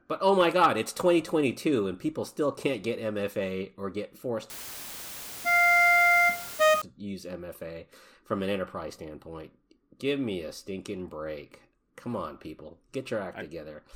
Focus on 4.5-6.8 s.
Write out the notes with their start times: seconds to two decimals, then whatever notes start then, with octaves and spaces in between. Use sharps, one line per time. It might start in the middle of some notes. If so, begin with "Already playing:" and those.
5.45 F5
6.60 D#5